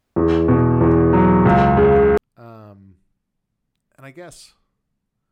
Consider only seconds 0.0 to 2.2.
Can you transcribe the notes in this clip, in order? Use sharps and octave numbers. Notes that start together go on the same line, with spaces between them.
E2
B2
E2
F#3
C#2
C#3